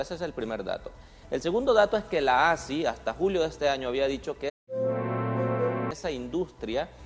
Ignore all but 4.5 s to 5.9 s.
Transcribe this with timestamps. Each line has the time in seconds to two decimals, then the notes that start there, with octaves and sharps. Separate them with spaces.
4.70 A#2 F#3 A3 C4 C5
5.37 C5
5.59 B4